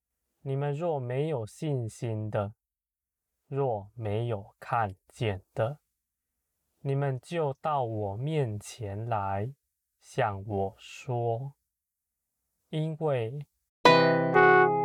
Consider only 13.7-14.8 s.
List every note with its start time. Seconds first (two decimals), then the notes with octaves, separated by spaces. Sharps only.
13.85 C3 E3 B4 D#5
14.34 F#4 G#4